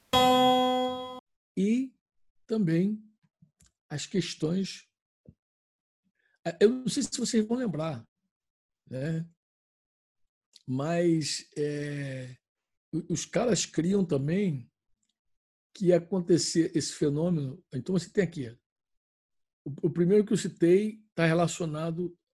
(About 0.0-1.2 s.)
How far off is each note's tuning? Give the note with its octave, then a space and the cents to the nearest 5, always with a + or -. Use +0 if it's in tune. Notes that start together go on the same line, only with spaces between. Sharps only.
B3 +45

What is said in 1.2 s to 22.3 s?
e também as questões. Eu não sei se vocês vão lembrar, né? mas é, os caras criam também que ia acontecer esse fenômeno. Então, você tem aqui. O, primeiro que eu citei está relacionado